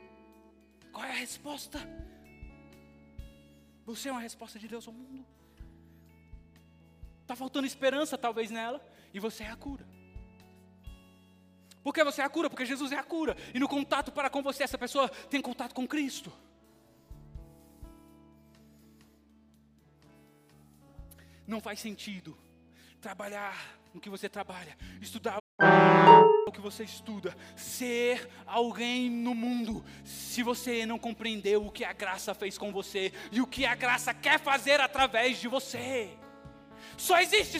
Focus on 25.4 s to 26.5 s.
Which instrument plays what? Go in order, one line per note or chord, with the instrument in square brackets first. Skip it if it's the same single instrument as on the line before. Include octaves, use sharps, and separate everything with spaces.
[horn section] E3 F#3 G3 [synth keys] G6
[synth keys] G#4 A4 [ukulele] A#5